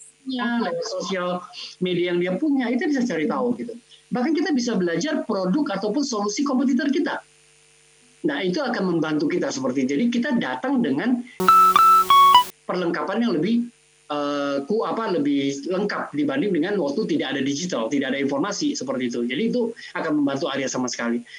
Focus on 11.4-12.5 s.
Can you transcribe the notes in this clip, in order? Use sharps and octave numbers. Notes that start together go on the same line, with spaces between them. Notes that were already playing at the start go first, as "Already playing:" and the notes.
Already playing: F#3
E6
D6
E6
C#6
B5